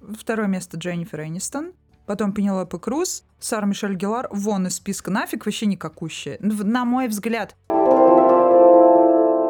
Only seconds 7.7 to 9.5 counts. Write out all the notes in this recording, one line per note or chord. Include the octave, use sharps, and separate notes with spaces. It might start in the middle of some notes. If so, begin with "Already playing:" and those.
Already playing: G3 A3 E4 D5 E5 A5
C4
A#4
C5
F3
E5
E4 D5
A3
E4
A3
A3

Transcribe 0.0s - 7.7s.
Второе место Дженнифер Энистон. Потом Пенелопа Круз, Сара Мишель Гелар вон из списка нафиг вообще никакущая. На мой взгляд,